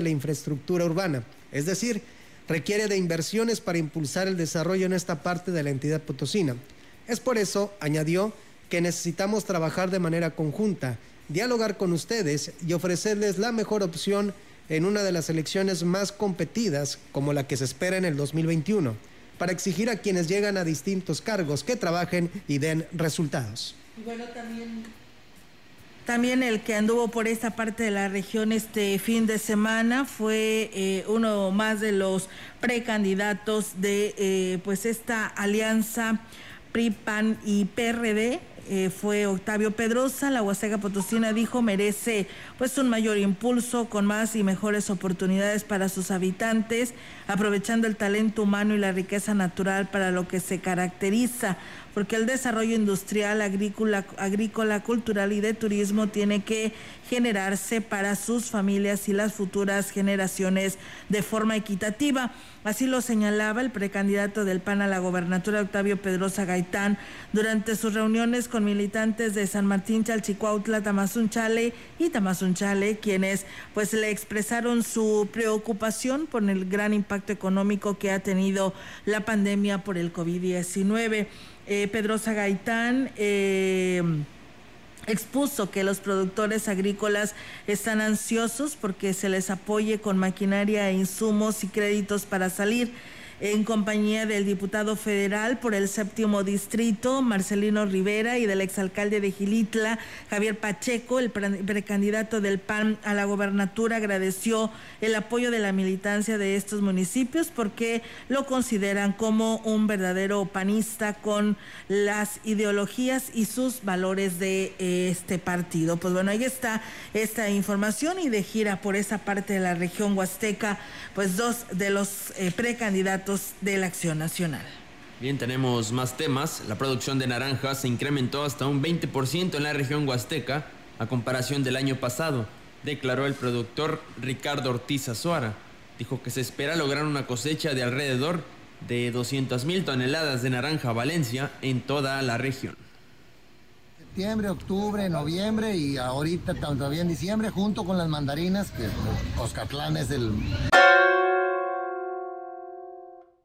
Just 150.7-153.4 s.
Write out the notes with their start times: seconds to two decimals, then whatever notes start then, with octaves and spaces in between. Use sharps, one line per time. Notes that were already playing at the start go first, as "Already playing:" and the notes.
150.72 F4 F#4 C5 C#5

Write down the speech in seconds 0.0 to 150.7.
la infraestructura urbana, es decir, requiere de inversiones para impulsar el desarrollo en esta parte de la entidad potosina. Es por eso, añadió, que necesitamos trabajar de manera conjunta, dialogar con ustedes y ofrecerles la mejor opción en una de las elecciones más competidas como la que se espera en el 2021, para exigir a quienes llegan a distintos cargos que trabajen y den resultados. Bueno, también también el que anduvo por esta parte de la región este fin de semana fue eh, uno más de los precandidatos de eh, pues esta alianza PRI, PAN y PRD eh, fue Octavio Pedrosa. La Huasteca Potosina dijo merece pues un mayor impulso con más y mejores oportunidades para sus habitantes, aprovechando el talento humano y la riqueza natural para lo que se caracteriza porque el desarrollo industrial, agrícola, cultural y de turismo tiene que generarse para sus familias y las futuras generaciones de forma equitativa. Así lo señalaba el precandidato del PAN a la gobernatura, Octavio Pedrosa Gaitán, durante sus reuniones con militantes de San Martín, Chalchicuautla, Tamazunchale y Tamazunchale, quienes pues le expresaron su preocupación por el gran impacto económico que ha tenido la pandemia por el COVID-19 eh, Pedrosa Gaitán. Eh, expuso que los productores agrícolas están ansiosos porque se les apoye con maquinaria insumos y créditos para salir en compañía del diputado federal por el séptimo distrito, Marcelino Rivera, y del exalcalde de Gilitla, Javier Pacheco, el precandidato del PAN a la gobernatura, agradeció el apoyo de la militancia de estos municipios porque lo consideran como un verdadero panista con las ideologías y sus valores de este partido. Pues bueno, ahí está esta información y de gira por esa parte de la región huasteca, pues dos de los eh, precandidatos de la Acción Nacional. Bien, tenemos más temas. La producción de naranjas se incrementó hasta un 20% en la región huasteca a comparación del año pasado, declaró el productor Ricardo Ortiz Azuara. Dijo que se espera lograr una cosecha de alrededor de 200 mil toneladas de naranja Valencia en toda la región septiembre, octubre, noviembre y ahorita todavía en diciembre, junto con las mandarinas, que Oscatlán es el,